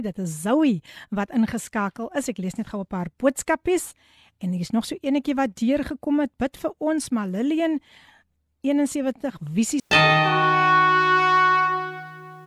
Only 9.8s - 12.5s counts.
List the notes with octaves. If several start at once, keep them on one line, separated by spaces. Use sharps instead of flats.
D#3 D#5 A5
F#4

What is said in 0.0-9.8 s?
Dit is Zoe wat ingeskakel is. Ek lees net gou 'n paar boodskapies en hier is nog so enetjie wat deurgekom het. Bid vir ons, maar Lillian 71 visie